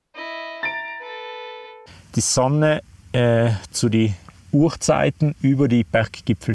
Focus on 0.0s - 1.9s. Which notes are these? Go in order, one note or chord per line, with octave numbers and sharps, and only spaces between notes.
E4 D#5
A#5 A6 D7
A4 B4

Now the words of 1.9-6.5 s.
die Sonne äh, zu den Uhrzeiten über die Berggipfel